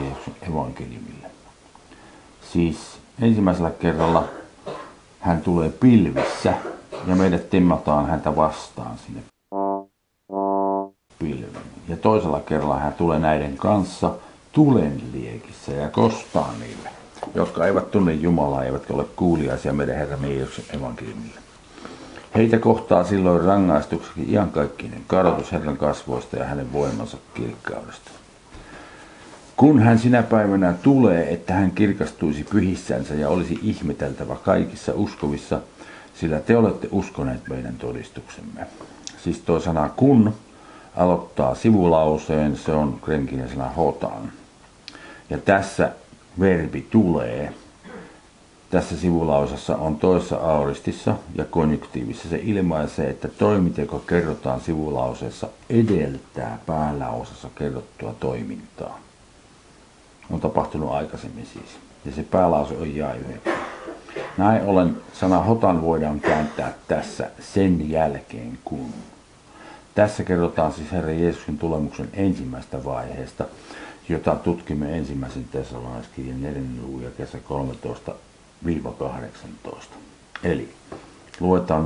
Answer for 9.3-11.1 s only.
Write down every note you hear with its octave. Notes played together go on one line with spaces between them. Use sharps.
G2
G2